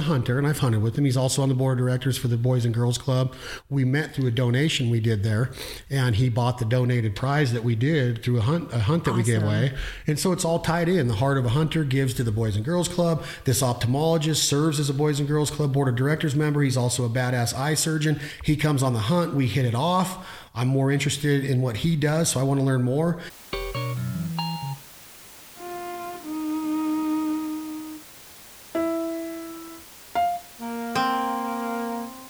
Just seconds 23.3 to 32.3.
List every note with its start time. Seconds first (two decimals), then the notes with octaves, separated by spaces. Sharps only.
23.53 E1 G4 B4 C#5
23.75 B2 D4 A#4 C#5
23.97 F#2
24.15 E3
24.39 G#5 A#5
24.62 C#3
25.60 F4
26.24 D#4
28.75 E4
30.15 F5
30.61 A#3
30.95 C4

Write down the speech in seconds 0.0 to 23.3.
a hunter and I've hunted with him. He's also on the board of directors for the Boys and Girls Club. We met through a donation we did there, and he bought the donated prize that we did through a hunt, a hunt that we gave away. And so it's all tied in. The heart of a hunter gives to the Boys and Girls Club. This ophthalmologist serves as a Boys and Girls Club board of directors member. He's also a badass eye surgeon. He comes on the hunt. We hit it off. I'm more interested in what he does, so I want to learn more.